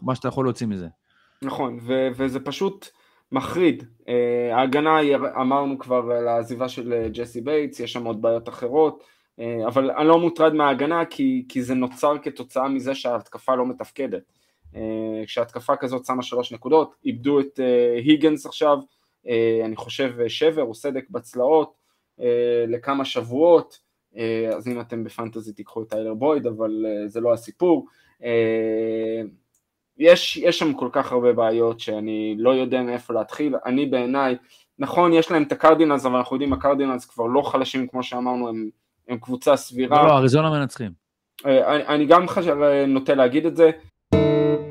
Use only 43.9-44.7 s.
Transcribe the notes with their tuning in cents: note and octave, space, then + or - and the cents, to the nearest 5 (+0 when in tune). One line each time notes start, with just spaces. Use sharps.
D3 +25 E4 -35